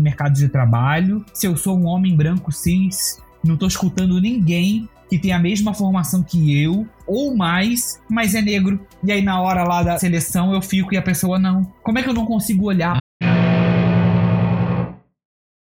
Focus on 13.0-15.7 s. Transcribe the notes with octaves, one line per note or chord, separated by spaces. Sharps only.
B1 F3